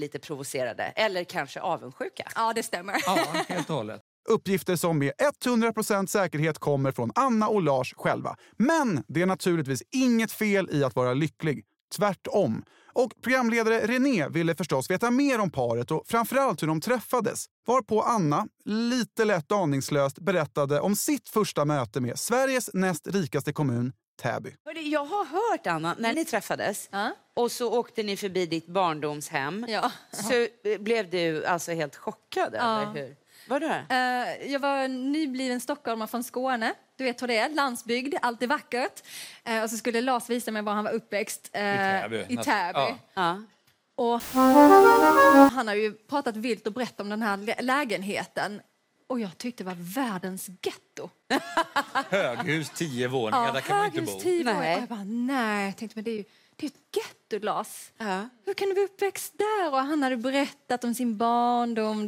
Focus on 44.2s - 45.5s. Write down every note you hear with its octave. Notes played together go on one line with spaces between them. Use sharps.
C4
D4
G4
A#4
D#4
C#5
C#4